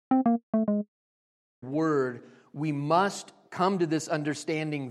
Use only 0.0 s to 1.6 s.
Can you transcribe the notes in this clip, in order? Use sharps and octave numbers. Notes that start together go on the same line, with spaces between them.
C4
A#3
A3
G#3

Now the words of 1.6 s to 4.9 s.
word, we must come to this understanding